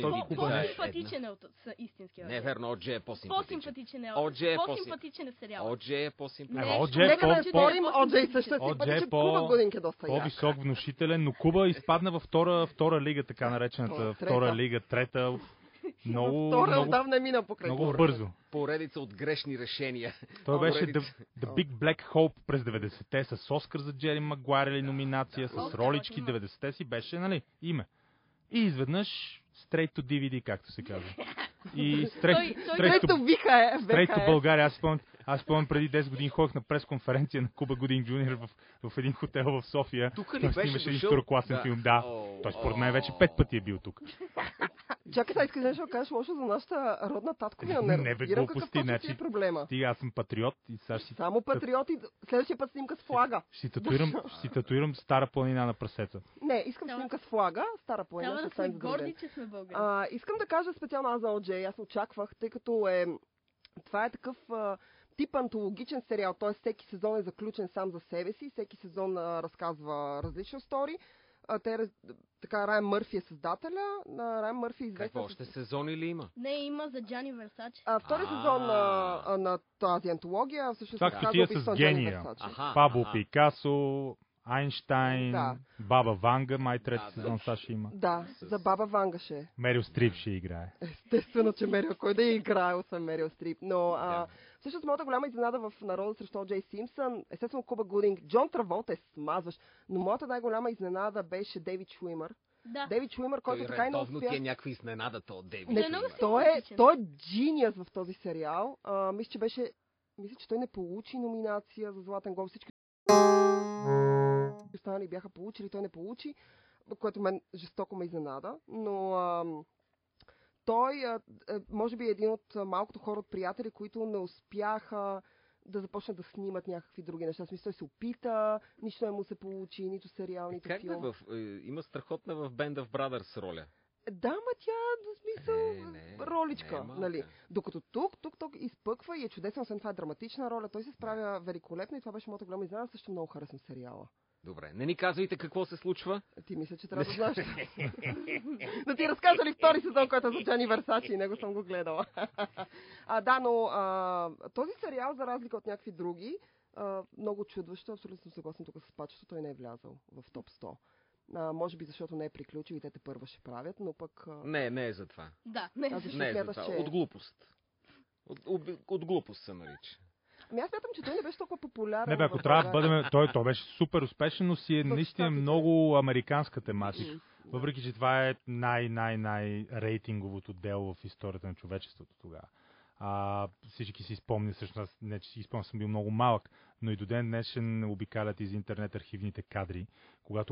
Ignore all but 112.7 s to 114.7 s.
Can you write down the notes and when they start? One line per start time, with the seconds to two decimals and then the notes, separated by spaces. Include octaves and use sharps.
113.09 G#3 G4
113.79 C#3